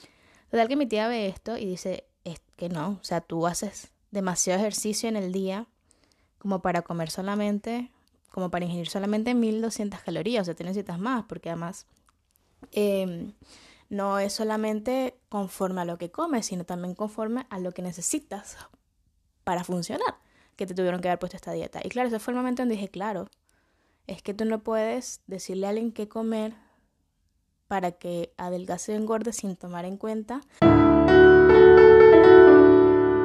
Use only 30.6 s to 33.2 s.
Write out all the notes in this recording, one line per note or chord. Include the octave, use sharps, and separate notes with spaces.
D2 D3 E4
F#4
A4
F#4
A4
A4
E4
F#4
D4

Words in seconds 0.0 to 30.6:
Total que mi tía ve esto y dice, es que no, o sea, tú haces demasiado ejercicio en el día como para comer solamente, como para ingerir solamente 1200 calorías, o sea, te necesitas más, porque además... Eh, no es solamente conforme a lo que comes, sino también conforme a lo que necesitas para funcionar. que te tuvieron que haber puesto esta dieta. Y claro, ese fue el momento donde dije, claro, es que tú no puedes decirle a alguien qué comer para que adelgace o engorde sin tomar en cuenta